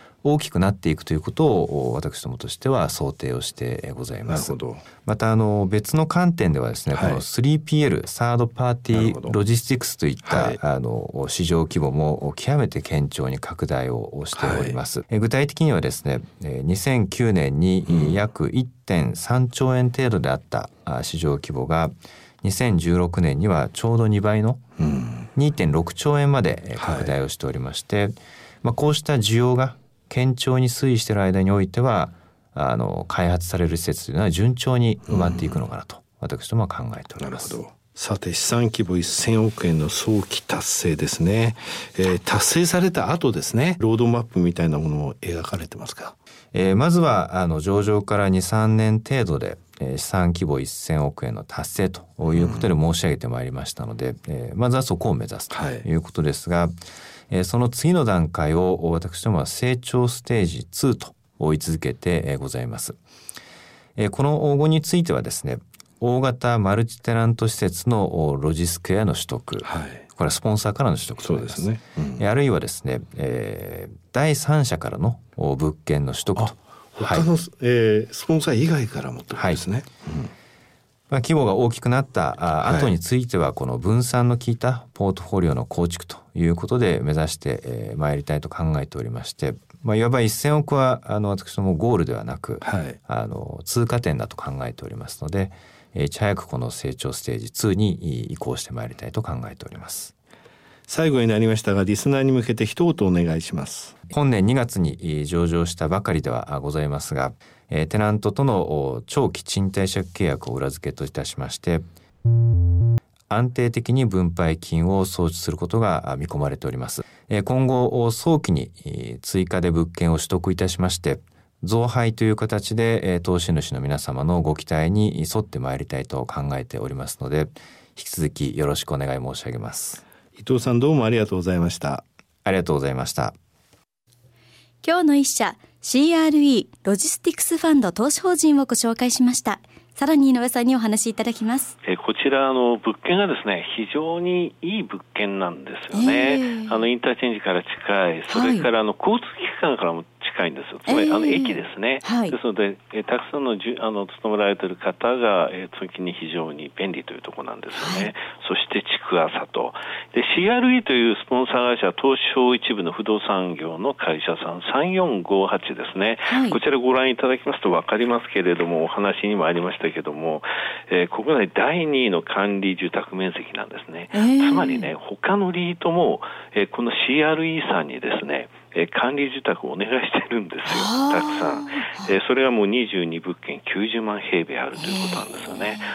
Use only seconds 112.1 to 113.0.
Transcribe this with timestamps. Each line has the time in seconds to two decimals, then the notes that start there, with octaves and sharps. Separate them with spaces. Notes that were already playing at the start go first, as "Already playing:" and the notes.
112.25 A#2
112.53 F2
112.81 A#2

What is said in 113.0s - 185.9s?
安定的に分配金を創出することが見込まれております。今後、早期に追加で物件を取得いたしまして、増配という形で投資主の皆様のご期待に沿ってまいりたいと考えておりますので、引き続きよろしくお願い申し上げます。伊藤さんどうもありがとうございました。ありがとうございました。今日の一社 CRE ロジスティクスファンド投資法人をご紹介しました。さらに井上さんにお話しいただきます。えこちらあの物件がですね非常にいい物件なんですよね。えー、あのインターチェンジから近い、それからあの交通機関からも近いんですよ。つまり、あの駅ですね。はい、ですので、えたくさんのじゅあの勤められている方が、えー、通勤に非常に便利というところなんですよね。はい、そして築浅と。で、CRE というスポンサー会社、東証一部の不動産業の会社さん、3458ですね。はい、こちらご覧いただきますと分かりますけれども、お話にもありましたけども、えー、国内第2位の管理住宅面積なんですね。えー、つまりね、他のリートも、えー、この CRE さんにですね、えー、管理受託をお願いしてるんですよ、たくさん。えー、それがもう22物件90万平米あるということなんですよね。